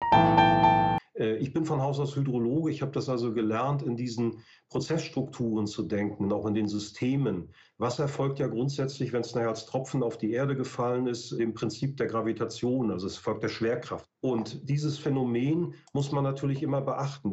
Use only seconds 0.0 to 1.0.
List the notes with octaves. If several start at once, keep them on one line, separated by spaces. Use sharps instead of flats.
A#5
B1 A2 E3 G5 A5
G5 A5
G5 A5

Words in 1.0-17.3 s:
äh, ich bin von Haus aus Hydrologe, ich habe das also gelernt, in diesen Prozessstrukturen zu denken und auch in den Systemen. Wasser folgt ja grundsätzlich, wenn es nachher als Tropfen auf die Erde gefallen ist, dem Prinzip der Gravitation, also es folgt der Schwerkraft. Und dieses Phänomen muss man natürlich immer beachten.